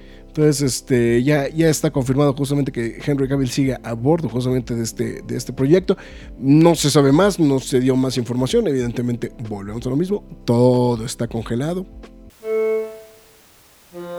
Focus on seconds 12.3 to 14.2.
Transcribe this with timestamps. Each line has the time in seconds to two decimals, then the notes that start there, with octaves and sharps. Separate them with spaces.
12.43 A3
13.93 F3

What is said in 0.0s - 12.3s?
Entonces, este, ya, ya está confirmado justamente que Henry Cavill sigue a bordo justamente de este, de este proyecto. No se sabe más, no se dio más información. Evidentemente, volvemos a lo mismo. Todo está congelado.